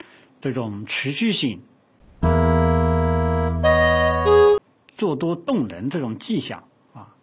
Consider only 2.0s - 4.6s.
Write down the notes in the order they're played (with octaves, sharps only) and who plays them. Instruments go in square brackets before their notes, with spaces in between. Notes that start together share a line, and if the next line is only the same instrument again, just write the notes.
[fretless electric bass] E2 [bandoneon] A#3 E4
[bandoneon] B3 C#5 [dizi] D#5
[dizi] G#4